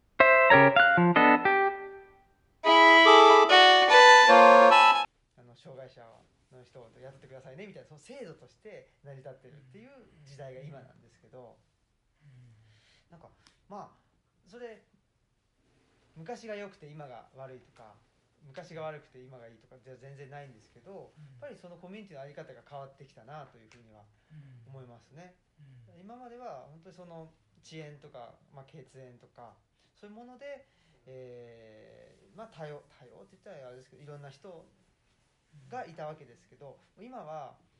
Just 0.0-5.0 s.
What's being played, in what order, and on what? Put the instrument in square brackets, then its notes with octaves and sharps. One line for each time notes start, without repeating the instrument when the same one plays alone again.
[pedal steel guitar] C5 E5
C#3 G4 A#4 C#5 A#5
F5 F#6
F3
B3 D4 A4 D#5
G4
[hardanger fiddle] E4 B5 [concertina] G#4
[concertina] G#4 A4 D6
[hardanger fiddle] F#4 [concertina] D5
[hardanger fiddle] B4 A5
[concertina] A#3 C5 C#5 [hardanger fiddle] F4
[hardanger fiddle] G#5 [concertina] A5 B5 E6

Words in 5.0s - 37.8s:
あの障害者の人を雇ってくださいねみたいなその制度として成り立ってるっていう時代が今なんですけどなんかまあそれ昔が良くて今が悪いとか昔が悪くて今がいいとかじゃ全然ないんですけどやっぱりそのコミュニティの在り方が変わってきたなというふうには思いますね。今までは本当にその遅延とか、まあ、血縁とかそういうもので、えーまあ、多様多様って言ったらあれですけどいろんな人がいたわけですけど今は